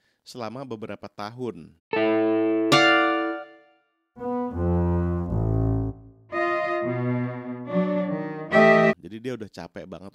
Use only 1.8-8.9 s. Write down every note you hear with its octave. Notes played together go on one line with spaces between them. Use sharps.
E4 A4
D5 F5 F#5
B3
F2
A1
F4 D#5
B2
F#3 D4
D#3
E3 A3 G4 D#5 E5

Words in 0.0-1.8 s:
selama beberapa tahun.